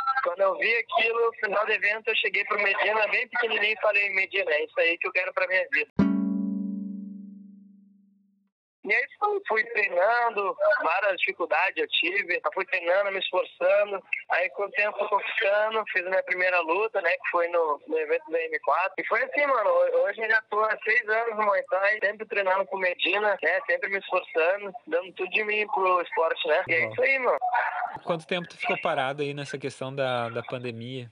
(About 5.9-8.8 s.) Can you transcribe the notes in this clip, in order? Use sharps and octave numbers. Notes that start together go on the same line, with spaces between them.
G3 A3 C#4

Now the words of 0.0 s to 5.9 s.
Quando eu vi aquilo, no final do evento, eu cheguei pro Medina, bem pequenininho, e falei, Medina, é isso aí que eu quero pra minha vida.